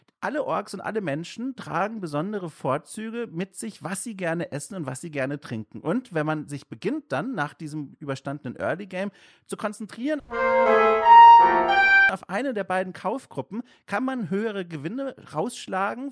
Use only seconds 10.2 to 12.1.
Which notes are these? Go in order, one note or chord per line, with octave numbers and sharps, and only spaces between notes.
A#3 C5
A3 G#4 E5 G#5
A#5
F3 A3 A#3 E4 F#4 G4
G5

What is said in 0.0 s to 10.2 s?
alle Orks und alle Menschen tragen besondere Vorzüge mit sich, was sie gerne essen und was sie gerne trinken. Und wenn man sich beginnt dann nach diesem überstandenen Early Game zu konzentrieren